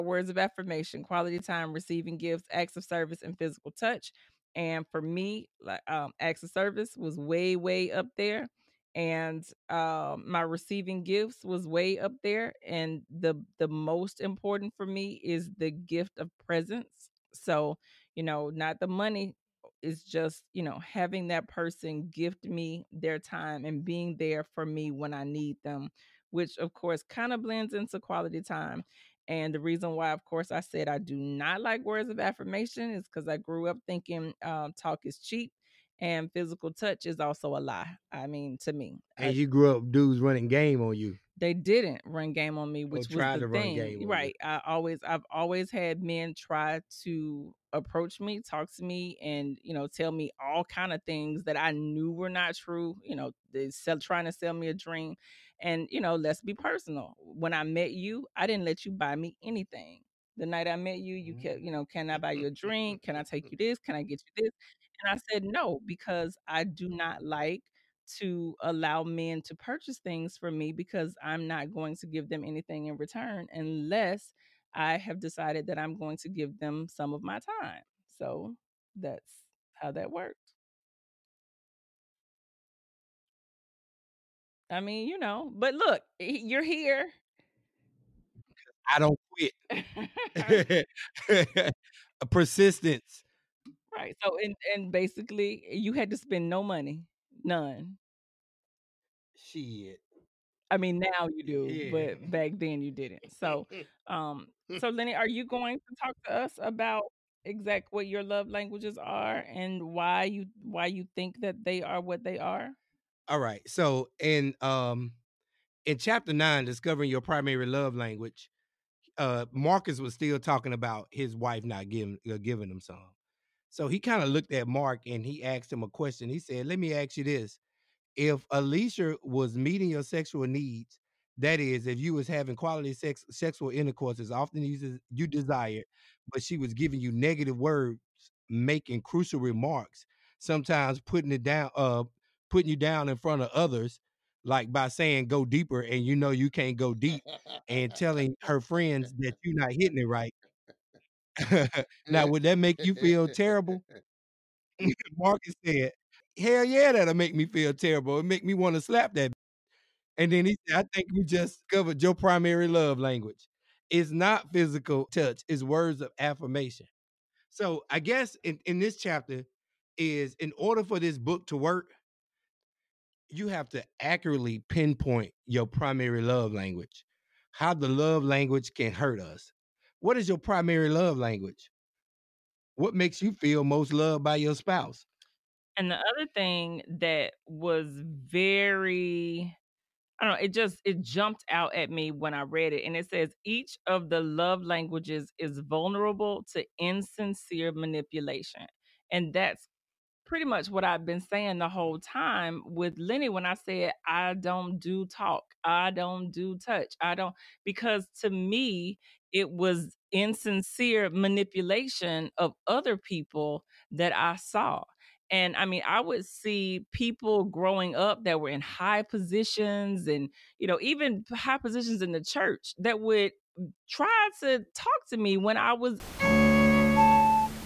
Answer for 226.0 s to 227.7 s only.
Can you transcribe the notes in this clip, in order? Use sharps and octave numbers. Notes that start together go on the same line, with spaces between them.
D2 C#5
A5